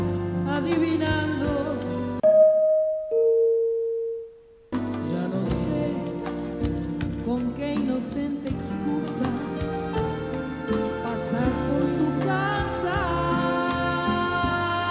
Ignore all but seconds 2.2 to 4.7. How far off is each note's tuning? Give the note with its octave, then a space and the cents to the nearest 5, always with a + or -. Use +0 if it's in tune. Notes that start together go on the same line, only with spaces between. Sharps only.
D#5 +10
A#4 -30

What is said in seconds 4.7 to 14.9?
Ya no sé con qué inocente excusa pasar